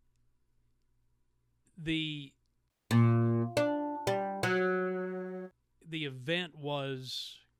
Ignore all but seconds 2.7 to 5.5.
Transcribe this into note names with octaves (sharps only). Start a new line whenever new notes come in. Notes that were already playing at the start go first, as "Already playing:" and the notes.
A#2
D4
G3
F#3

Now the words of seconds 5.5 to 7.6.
the event was